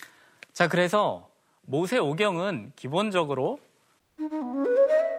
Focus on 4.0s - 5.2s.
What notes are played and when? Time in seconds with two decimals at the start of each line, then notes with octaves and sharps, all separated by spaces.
4.18 D#4
4.30 D#4
4.41 B3
4.53 C#4
4.65 B4
4.76 C#5
4.88 D#5
4.99 E5